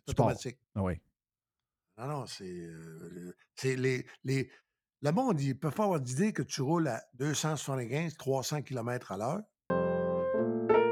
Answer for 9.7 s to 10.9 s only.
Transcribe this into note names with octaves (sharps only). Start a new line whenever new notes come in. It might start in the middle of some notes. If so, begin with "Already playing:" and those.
Already playing: F2 C3 G3 C5
A#2 A3
A4
A#4